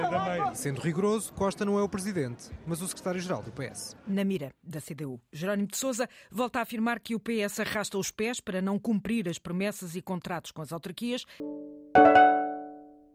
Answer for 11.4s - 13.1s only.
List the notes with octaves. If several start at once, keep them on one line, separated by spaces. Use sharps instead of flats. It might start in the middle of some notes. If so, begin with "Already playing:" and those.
Already playing: D4 A4 C#5
D4 A4 C#5 F#5
E5
F#5